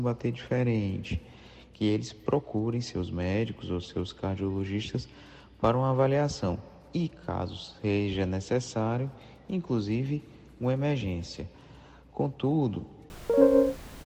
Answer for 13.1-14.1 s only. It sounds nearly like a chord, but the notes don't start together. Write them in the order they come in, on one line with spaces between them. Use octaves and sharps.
A#4 C#5 C#4 C5